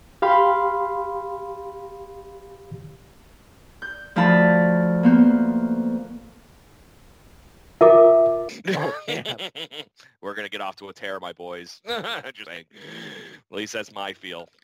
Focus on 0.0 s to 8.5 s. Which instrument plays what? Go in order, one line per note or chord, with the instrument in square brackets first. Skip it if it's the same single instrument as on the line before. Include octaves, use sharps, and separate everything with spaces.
[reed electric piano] G4 F5 B5 C6
[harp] G6
D2 F3 F4 A5 B5
A#3 B3 C5
[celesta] F4 A#4 D6 [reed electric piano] E5